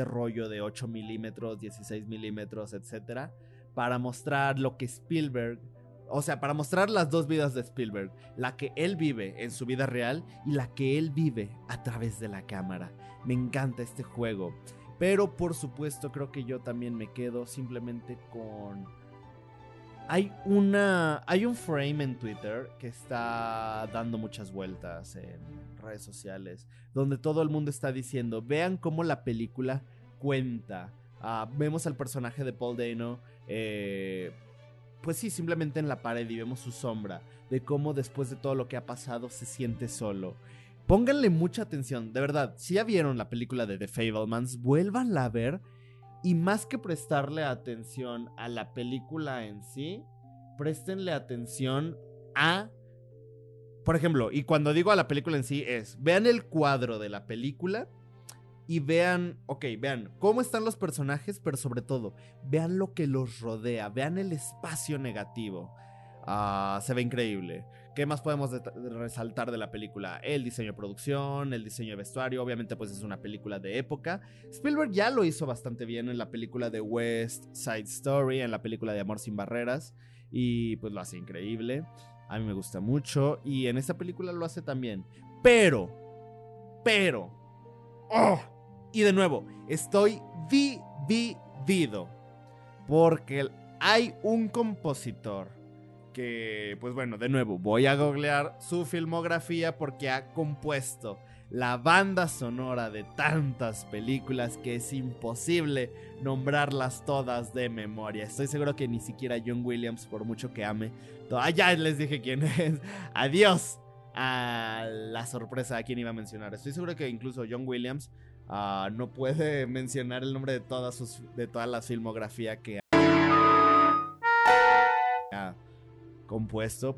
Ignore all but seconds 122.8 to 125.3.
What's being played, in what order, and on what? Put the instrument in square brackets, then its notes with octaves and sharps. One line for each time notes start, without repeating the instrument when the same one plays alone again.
[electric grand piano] F#2 D3 E4
[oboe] D#6
A#4
[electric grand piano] B4 F#5 A5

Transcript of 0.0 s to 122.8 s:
rollo de 8 milímetros, 16 milímetros, etcétera, para mostrar lo que Spielberg, o sea, para mostrar las dos vidas de Spielberg, la que él vive en su vida real y la que él vive a través de la cámara. Me encanta este juego, pero por supuesto creo que yo también me quedo simplemente con hay una. Hay un frame en Twitter que está dando muchas vueltas en redes sociales. Donde todo el mundo está diciendo. Vean cómo la película cuenta. Ah, vemos al personaje de Paul Dano. Eh, pues sí, simplemente en la pared y vemos su sombra. De cómo después de todo lo que ha pasado se siente solo. Pónganle mucha atención, de verdad. Si ya vieron la película de The Fablemans, vuélvanla a ver y más que prestarle atención a la película en sí, préstenle atención a... Por ejemplo, y cuando digo a la película en sí es, vean el cuadro de la película y vean, ok, vean cómo están los personajes, pero sobre todo, vean lo que los rodea, vean el espacio negativo. Ah, se ve increíble. ¿Qué más podemos resaltar de la película? El diseño de producción, el diseño de vestuario, obviamente pues es una película de época. Spielberg ya lo hizo bastante bien en la película de West Side Story, en la película de Amor sin Barreras, y pues lo hace increíble. A mí me gusta mucho y en esta película lo hace también. Pero, pero, oh, y de nuevo, estoy dividido porque hay un compositor que, pues bueno, de nuevo, voy a googlear su filmografía porque ha compuesto la banda sonora de tantas películas que es imposible nombrarlas todas de memoria. Estoy seguro que ni siquiera John Williams, por mucho que ame. Ah, ya les dije quién es. Adiós a la sorpresa a quién iba a mencionar. Estoy seguro que incluso John Williams ah, no puede mencionar el nombre de, todas sus, de toda la filmografía que